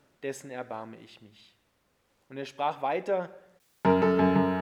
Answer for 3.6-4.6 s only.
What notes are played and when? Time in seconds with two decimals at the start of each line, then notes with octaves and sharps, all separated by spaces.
3.85 F#2 A#4
4.02 F#2 A4
4.19 F#2
4.36 F#2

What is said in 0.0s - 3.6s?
dessen erbarme ich mich. Und er sprach weiter,